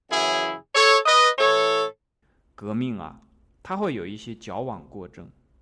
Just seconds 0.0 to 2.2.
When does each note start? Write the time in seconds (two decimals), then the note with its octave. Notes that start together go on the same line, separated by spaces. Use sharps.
0.10 F#2 C#3 E3 E4 G#4
0.74 A4 C#5
1.06 B4 D#5
1.38 A2 E3 A4 C#5